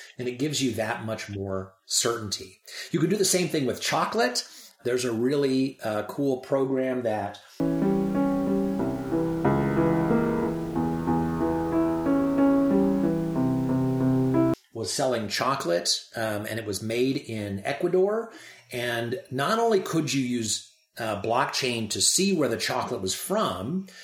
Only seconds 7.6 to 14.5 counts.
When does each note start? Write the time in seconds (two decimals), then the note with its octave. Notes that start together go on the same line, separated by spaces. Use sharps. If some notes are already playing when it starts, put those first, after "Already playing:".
Already playing: E3 C#4
7.82 G3
8.15 C#4
8.47 G3
8.79 C2
9.12 E3
9.45 C#2
9.77 E3
10.10 A#3
10.42 E3
10.75 E2
11.07 E2
11.40 E3
11.72 E4
12.06 C#4
12.38 C#4
12.71 G3
13.03 E3
13.35 C3
13.69 C3
14.00 C3
14.34 E4